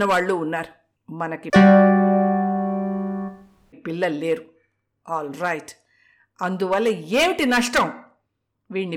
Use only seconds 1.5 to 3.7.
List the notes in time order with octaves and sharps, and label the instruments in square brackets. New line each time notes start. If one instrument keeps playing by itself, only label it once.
[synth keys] G3 F#4 D5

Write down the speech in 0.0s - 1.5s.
వాళ్ళు ఉన్నారు. మనకి